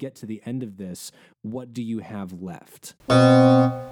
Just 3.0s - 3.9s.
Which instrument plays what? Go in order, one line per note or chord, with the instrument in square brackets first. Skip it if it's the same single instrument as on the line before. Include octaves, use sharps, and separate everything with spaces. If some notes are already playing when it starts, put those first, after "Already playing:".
[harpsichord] B2 [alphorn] C4